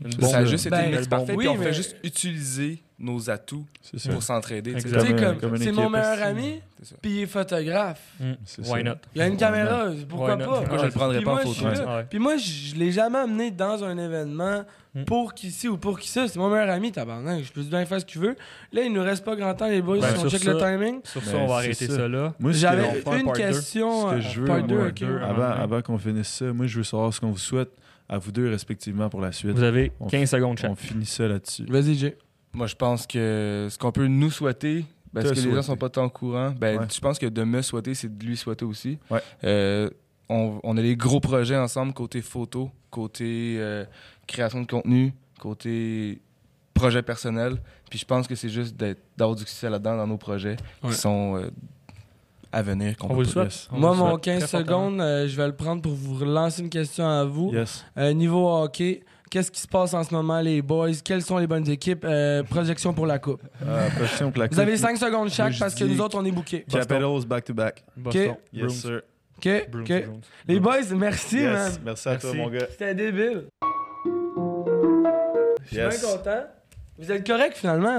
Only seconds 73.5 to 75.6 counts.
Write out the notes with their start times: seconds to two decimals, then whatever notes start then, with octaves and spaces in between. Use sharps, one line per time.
73.62 C#6
74.05 F4
74.36 F3
74.66 A#4
74.83 E4
75.04 E5
75.34 A#4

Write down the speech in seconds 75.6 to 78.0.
Je suis Yes. bien content. Vous êtes correct finalement.